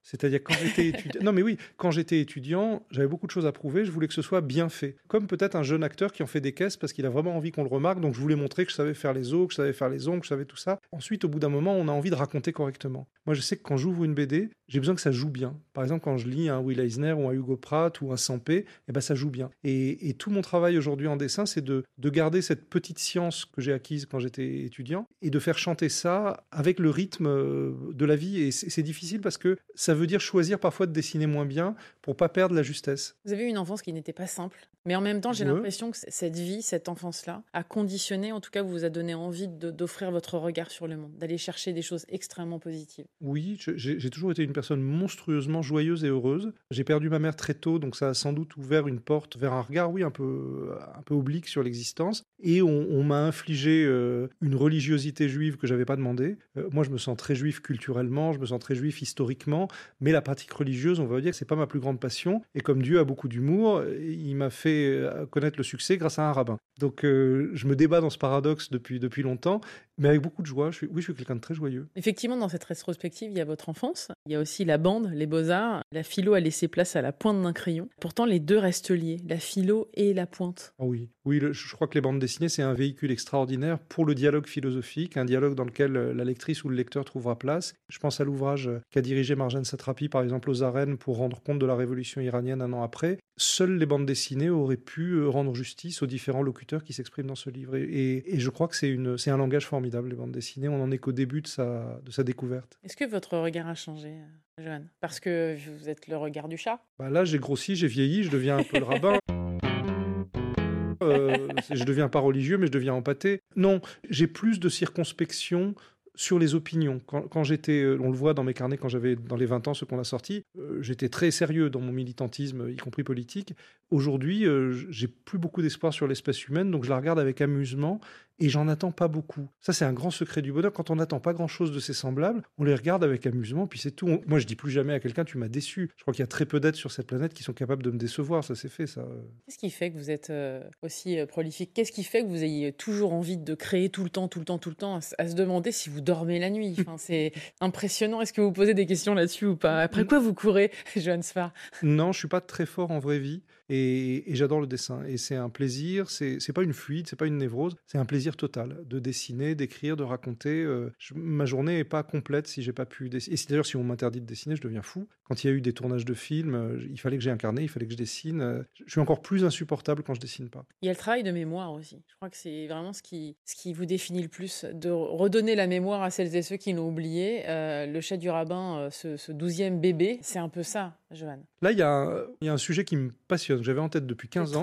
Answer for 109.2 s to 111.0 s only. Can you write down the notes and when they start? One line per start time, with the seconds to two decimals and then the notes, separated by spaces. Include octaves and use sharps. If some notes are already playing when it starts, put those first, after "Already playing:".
109.29 F2
109.62 G#2 C3 E3 F#3
109.84 F#2 G3
110.34 G1 B2
110.57 F2 E3 G#3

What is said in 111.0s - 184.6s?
euh, je deviens pas religieux, mais je deviens empâté. Non, j'ai plus de circonspection sur les opinions. Quand, quand j'étais, euh, on le voit dans mes carnets, quand j'avais dans les 20 ans ce qu'on a sorti, euh, j'étais très sérieux dans mon militantisme, y compris politique. Aujourd'hui, euh, j'ai plus beaucoup d'espoir sur l'espèce humaine, donc je la regarde avec amusement et j'en attends pas beaucoup. Ça, c'est un grand secret du bonheur. Quand on n'attend pas grand-chose de ses semblables, on les regarde avec amusement, puis c'est tout. On- Moi, je dis plus jamais à quelqu'un, tu m'as déçu. Je crois qu'il y a très peu d'êtres sur cette planète qui sont capables de me décevoir. Ça, c'est fait, ça. Qu'est-ce qui fait que vous êtes euh, aussi euh, prolifique? Qu'est-ce qui fait que vous ayez toujours envie de créer tout le temps, tout le temps, tout le temps, à, se demander si vous dormez la nuit? Enfin, C'est impressionnant. Est-ce que vous posez des questions là-dessus ou pas? Après quoi vous courez, Johan Sfar Non, je suis pas très fort en vraie vie et, et j'adore le dessin. Et c'est un plaisir, c'est pas une fuite, c'est pas une névrose, c'est un plaisir total de dessiner, d'écrire, de raconter. Euh, je- ma journée est pas complète si j'ai pas pu dessiner. Et si- d'ailleurs, si on m'interdit de dessiner, je deviens fou. Quand il y a eu des tournages de films, euh, il fallait que j'ai un carnet, il fallait que je dessine. Euh, Je suis encore plus insupportable quand je dessine pas. Il y a le travail de mémoire aussi. Je crois que c'est vraiment ce qui, ce qui vous définit le plus, de redonner la mémoire à celles et ceux qui l'ont oublié. Le chat du rabbin, ce, douzième bébé, c'est un peu ça, Johan. Là, il y, a un- il y a un sujet qui me passionne, j'avais en tête depuis 15 ans.